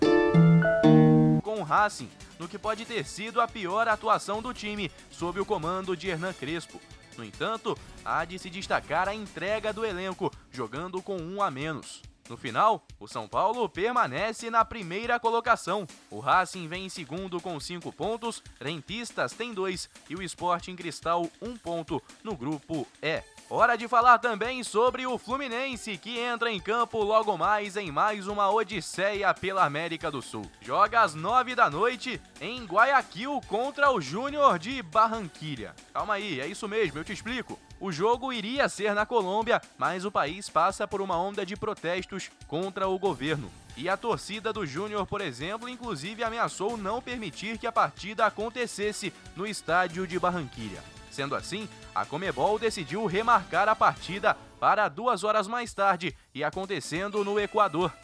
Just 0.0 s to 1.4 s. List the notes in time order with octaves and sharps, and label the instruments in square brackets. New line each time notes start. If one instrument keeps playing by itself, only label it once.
[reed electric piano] D#4 F4 [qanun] A4 D5
[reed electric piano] E3 [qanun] F5
[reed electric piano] E5 F#6
[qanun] D#3 [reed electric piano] A#3 D#4